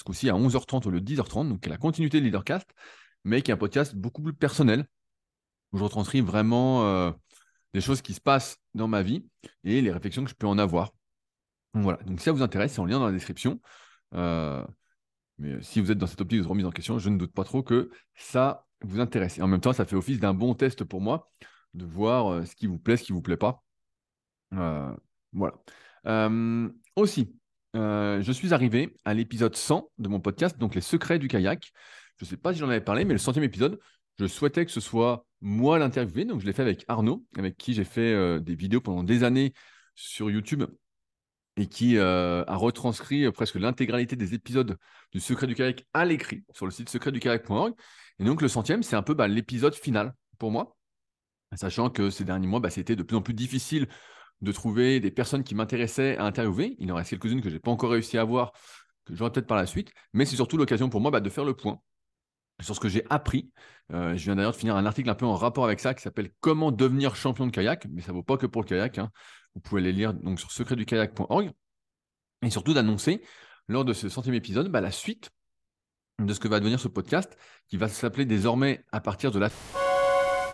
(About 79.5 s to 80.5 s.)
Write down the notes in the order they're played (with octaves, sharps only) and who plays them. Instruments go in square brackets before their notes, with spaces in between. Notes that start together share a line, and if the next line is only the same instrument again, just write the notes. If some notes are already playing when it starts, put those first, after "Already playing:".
[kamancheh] C#5 [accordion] F#5 C6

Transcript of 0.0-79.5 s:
coup-ci à 11h30 ou le 10h30, donc qui est la continuité de Leadercast, mais qui est un podcast beaucoup plus personnel, où je retranscris vraiment des choses qui se passent dans ma vie et les réflexions que je peux en avoir. Voilà, donc ça vous intéresse, c'est en lien dans la description. Euh, mais si vous êtes dans cette optique de remise en question, je ne doute pas trop que ça vous intéresse. Et en même temps, ça fait office d'un bon test pour moi de voir euh, ce qui vous plaît, ce qui ne vous plaît pas. Euh, voilà. aussi, je suis arrivé à l'épisode 100 de mon podcast, donc les secrets du kayak. Je ne sais pas si j'en avais parlé, mais le centième épisode, je souhaitais que ce soit moi l'interviewer. Donc, je l'ai fait avec Arnaud, avec qui j'ai fait euh, des vidéos pendant des années sur YouTube et qui euh, a retranscrit euh, presque l'intégralité des épisodes du Secret du Kayak à l'écrit sur le site secretdukayak.org. Et donc, le centième, c'est un peu bah, l'épisode final pour moi, sachant que ces derniers mois, bah, c'était de plus en plus difficile de trouver des personnes qui m'intéressaient à interviewer. Il en reste quelques-unes que je n'ai pas encore réussi à avoir, que j'aurai peut-être par la suite. Mais c'est surtout l'occasion pour moi bah, de faire le point sur ce que j'ai appris. Euh, je viens d'ailleurs de finir un article un peu en rapport avec ça qui s'appelle Comment devenir champion de kayak, mais ça vaut pas que pour le kayak. Hein. Vous pouvez les lire donc sur secretdukayak.org et surtout d'annoncer lors de ce centième épisode bah, la suite de ce que va devenir ce podcast qui va s'appeler désormais à partir de la